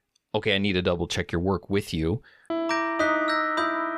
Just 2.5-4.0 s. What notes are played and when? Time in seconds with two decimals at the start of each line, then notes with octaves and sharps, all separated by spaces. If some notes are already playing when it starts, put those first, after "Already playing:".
Already playing: E4
2.69 A#5 D6 G6 A#6 D7
2.99 D#4 D#6 F#6 B6
3.28 E6 G6 A#6
3.57 E4 B5 D#6 G6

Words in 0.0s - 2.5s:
okay, I need to double check your work with you.